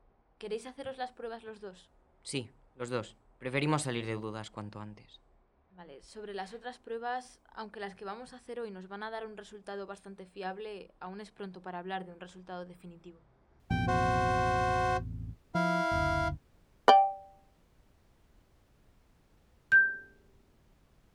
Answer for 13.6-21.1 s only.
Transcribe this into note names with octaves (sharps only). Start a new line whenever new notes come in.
A1 F2 B2 G5
F#4 C5
F3 E4 F5
F#1 D2
D5 G5
G6